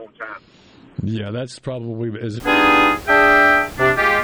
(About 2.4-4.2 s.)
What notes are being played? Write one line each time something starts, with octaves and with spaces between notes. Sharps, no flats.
G3 B3 D4 D#4 F4 G#4
D4 G#4 E5 G5
C3 D4
G#3 A#3 F4 G4